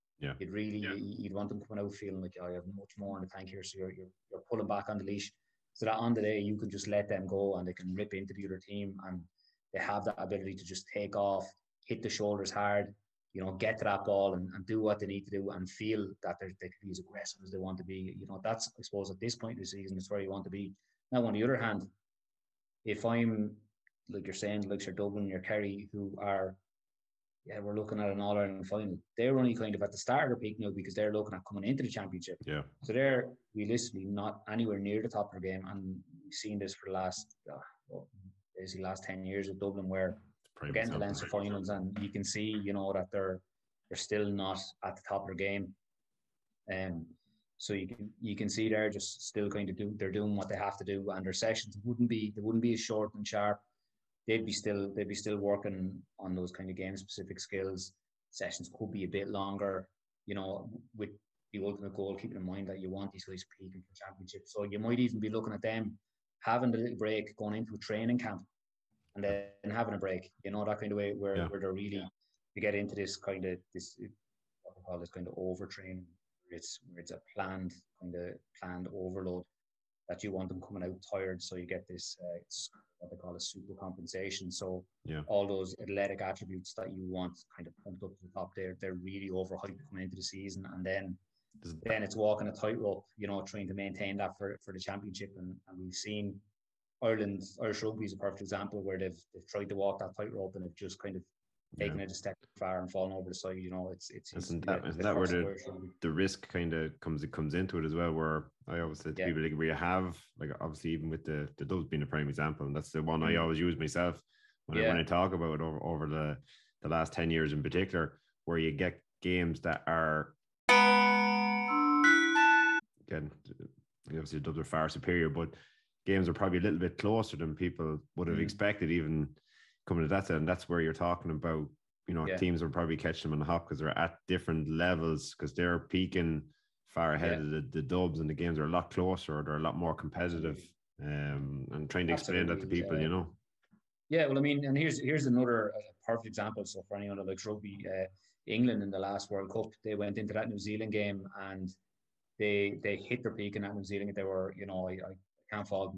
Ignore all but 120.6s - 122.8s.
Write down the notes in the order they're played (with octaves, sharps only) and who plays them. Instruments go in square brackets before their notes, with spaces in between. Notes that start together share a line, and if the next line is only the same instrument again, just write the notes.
[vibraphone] G#3 A#5 [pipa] B3 [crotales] C#7 D7
[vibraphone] D4 C6 E6
[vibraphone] E4 [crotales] F#6 [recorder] B6
[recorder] A5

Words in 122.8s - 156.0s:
again obviously the Dubs are far superior, but games are probably a little bit closer than people would have mm. expected even coming to that and that's where you're talking about you know, yeah. teams will probably catch them on the hop because they're at different levels because they're peaking far ahead yeah. of the, the dubs and the games are a lot closer, they're a lot more competitive. Um, and trying to Absolutely. explain that to people, yeah. you know. Yeah, well, I mean, and here's here's another uh, perfect example. So for anyone that likes rugby, uh, England in the last World Cup, they went into that New Zealand game and they they hit their peak in that New Zealand. They were, you know, I, I can't fault them.